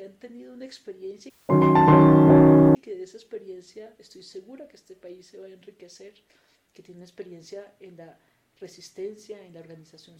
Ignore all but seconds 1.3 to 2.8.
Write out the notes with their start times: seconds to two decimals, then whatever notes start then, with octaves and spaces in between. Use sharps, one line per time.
1.49 D#3 F#3 C#4 C6
1.62 C6
1.75 A5
1.88 D#3 F#3 C#4 C6
2.27 D#3 F#3 C#4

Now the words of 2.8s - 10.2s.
y que de esa experiencia estoy segura que este país se va a enriquecer, que tiene experiencia en la resistencia, en la organización